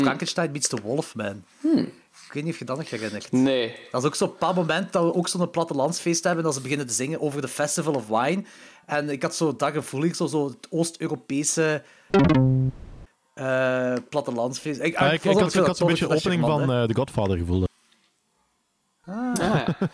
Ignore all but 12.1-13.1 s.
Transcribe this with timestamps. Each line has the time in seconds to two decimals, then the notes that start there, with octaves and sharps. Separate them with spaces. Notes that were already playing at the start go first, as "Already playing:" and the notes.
12.14 G3
12.19 C#3
12.24 F2
12.29 D#3
12.34 C3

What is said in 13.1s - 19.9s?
eh plattelandsfeest. Ik, Ah, ik, had, ik had zo'n beetje tof, opening van eh, The Godfather gevoel. Ah,